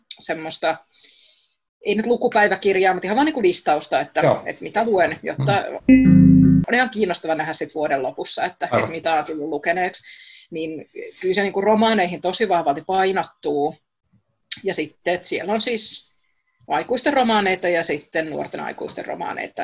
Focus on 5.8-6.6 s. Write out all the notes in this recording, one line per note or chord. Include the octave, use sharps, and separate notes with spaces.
G#1 C4
G#2 D#3 F#3
G#1
D#3 F#3